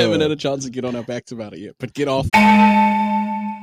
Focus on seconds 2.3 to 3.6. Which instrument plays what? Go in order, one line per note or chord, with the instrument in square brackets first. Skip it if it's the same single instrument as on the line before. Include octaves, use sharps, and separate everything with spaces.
[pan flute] G#3 [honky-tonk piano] A5 C#7 D#7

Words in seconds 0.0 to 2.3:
haven't had a chance to get on our backs about it yet, but get off